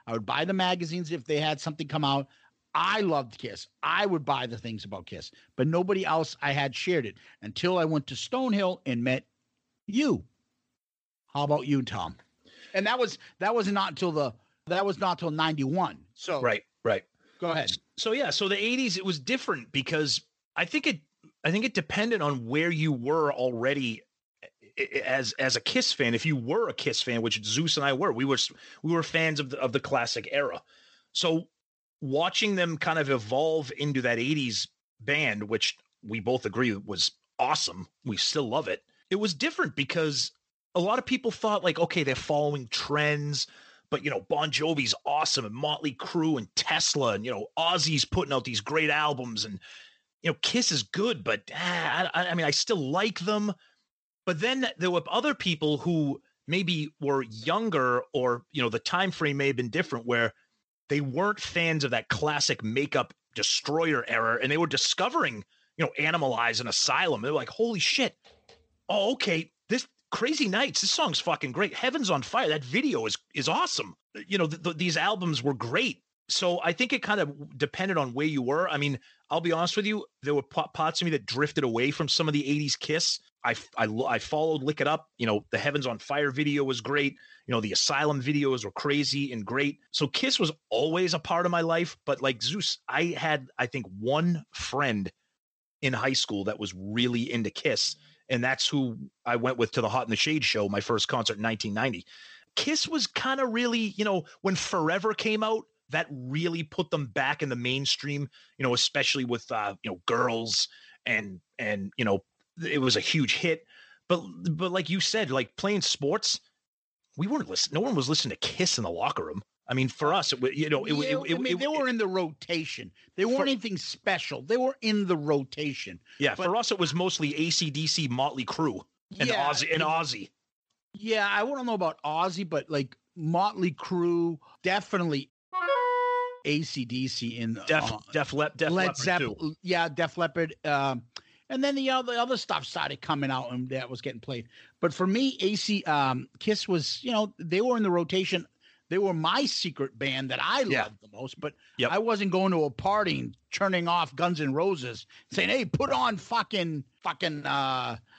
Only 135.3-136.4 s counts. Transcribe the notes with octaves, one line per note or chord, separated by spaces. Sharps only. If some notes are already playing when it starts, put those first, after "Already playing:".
F#4
F4
C#5
B4